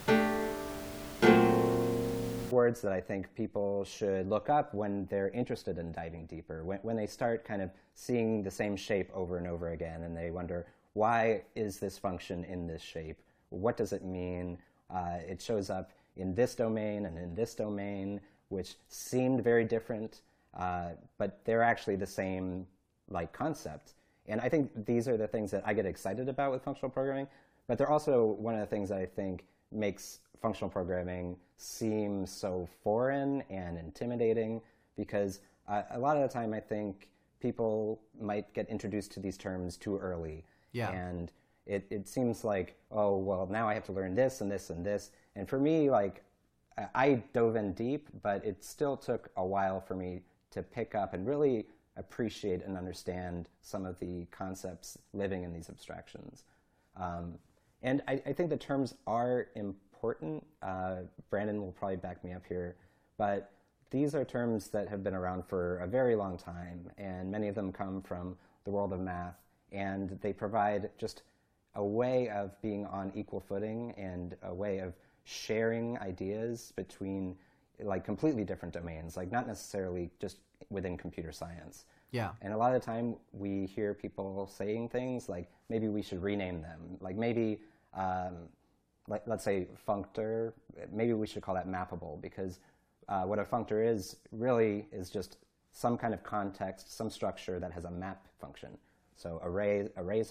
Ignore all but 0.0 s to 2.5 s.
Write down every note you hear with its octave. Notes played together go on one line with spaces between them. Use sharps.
A3 D4 G4
A#2 F#3 A3 C4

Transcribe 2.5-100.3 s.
words that I think people should look up when they're interested in diving deeper, when, when they start kind of seeing the same shape over and over again and they wonder, why is this function in this shape? What does it mean? Uh, it shows up in this domain and in this domain, which seemed very different, uh, but they're actually the same like concept. And I think these are the things that I get excited about with functional programming, but they're also one of the things that I think makes functional programming seem so foreign and intimidating because uh, a lot of the time I think people might get introduced to these terms too early. Yeah. And it, it seems like, oh, well, now I have to learn this and this and this. And for me, like, I dove in deep, but it still took a while for me to pick up and really appreciate and understand some of the concepts living in these abstractions. Um, and I, I, think the terms are important. Uh, Brandon will probably back me up here, but these are terms that have been around for a very long time, and many of them come from the world of math, and they provide just a way of being on equal footing and a way of sharing ideas between like completely different domains, like not necessarily just within computer science. Yeah. And a lot of the time we hear people saying things like maybe we should rename them. Like maybe, um, like, let's say functor, maybe we should call that mappable because uh, what a functor is really is just some kind of context, some structure that has a map function. So arrays, arrays